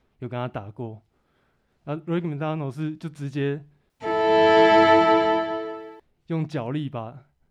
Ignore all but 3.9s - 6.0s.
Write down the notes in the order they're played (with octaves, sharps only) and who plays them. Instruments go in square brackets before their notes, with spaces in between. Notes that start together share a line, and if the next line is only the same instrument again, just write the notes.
[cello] E4 A4